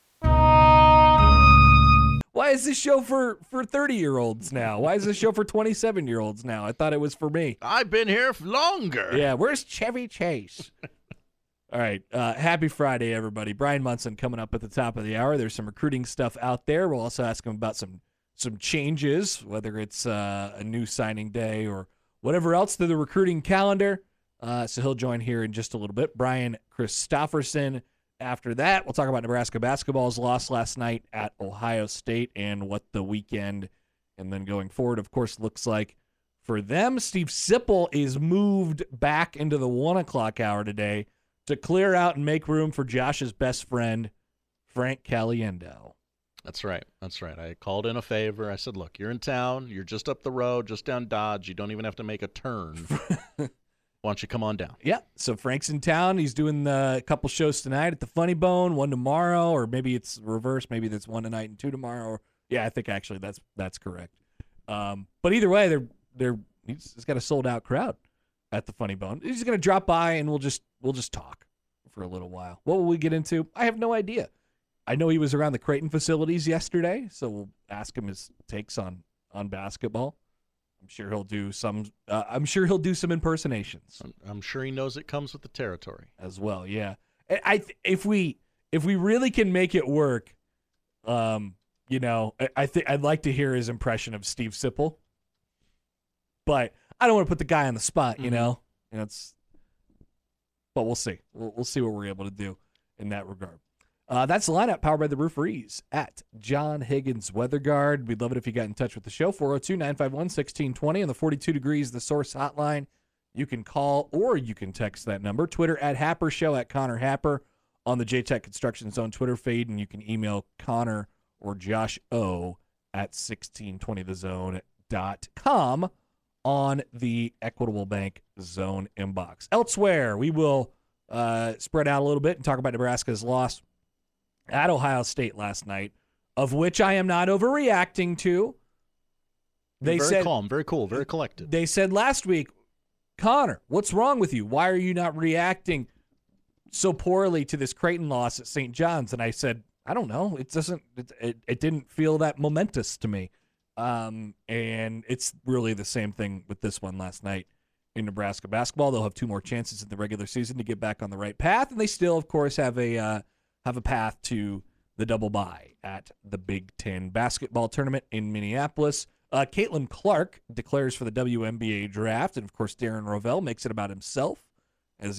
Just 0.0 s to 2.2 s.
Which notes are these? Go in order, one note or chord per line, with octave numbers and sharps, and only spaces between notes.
C#2 B2 D#4
C#2 A2 D#6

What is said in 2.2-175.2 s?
why is this show for for thirty year olds now? Why is this show for twenty seven year olds now? I thought it was for me. I've been here longer. Yeah, where's Chevy Chase? All right. Uh, happy Friday, everybody. Brian Munson coming up at the top of the hour. There's some recruiting stuff out there. We'll also ask him about some some changes, whether it's uh, a new signing day or whatever else to the recruiting calendar. Uh, so he'll join here in just a little bit. Brian Christopherson. After that, we'll talk about Nebraska basketball's loss last night at Ohio State and what the weekend and then going forward, of course, looks like for them. Steve Sipple is moved back into the one o'clock hour today to clear out and make room for Josh's best friend, Frank Caliendo. That's right. That's right. I called in a favor. I said, look, you're in town. You're just up the road, just down Dodge. You don't even have to make a turn. Why don't you come on down? Yeah, so Frank's in town. He's doing a couple shows tonight at the Funny Bone, one tomorrow, or maybe it's reverse. Maybe that's one tonight and two tomorrow. Or, yeah, I think actually that's that's correct. Um, but either way, they're they're he's, he's got a sold out crowd at the Funny Bone. He's gonna drop by and we'll just we'll just talk for a little while. What will we get into? I have no idea. I know he was around the Creighton facilities yesterday, so we'll ask him his takes on on basketball. I'm sure he'll do some. Uh, I'm sure he'll do some impersonations I'm, I'm sure he knows it comes with the territory. as well. Yeah, I, if we if we really can make it work, um, you know, I, I think I'd like to hear his impression of Steve Sipple, but I don't want to put the guy on the spot. You Mhm. know, and it's. But we'll see. We'll, we'll see what we're able to do in that regard. Uh, that's the lineup powered by the Rooferees at John Higgins Weather Guard. We'd love it if you got in touch with the show 402 951 1620 on the 42 degrees the source hotline. You can call or you can text that number. Twitter at Happer Show at Connor Happer on the JTech Construction Zone Twitter feed, and you can email Connor or Josh O at 1620thezone.com on the Equitable Bank Zone inbox. Elsewhere, we will uh, spread out a little bit and talk about Nebraska's loss at Ohio State last night, of which I am not overreacting to. They very said calm, very cool, very collected. they said last week, Connor, what's wrong with you? Why are you not reacting so poorly to this Creighton loss at St. John's? And I said, I don't know. It doesn't. It, it, it didn't feel that momentous to me. Um, and it's really the same thing with this one last night in Nebraska basketball. They'll have two more chances in the regular season to get back on the right path, and they still, of course, have a uh, have a path to the double bye at the Big Ten basketball tournament in Minneapolis. Uh, Caitlin Clark declares for the WNBA draft, and of course, Darren Rovell makes it about himself, as